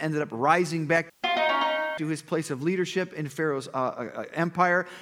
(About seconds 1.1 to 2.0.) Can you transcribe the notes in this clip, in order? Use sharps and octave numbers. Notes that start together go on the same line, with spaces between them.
F4
D#4
C#4
D#4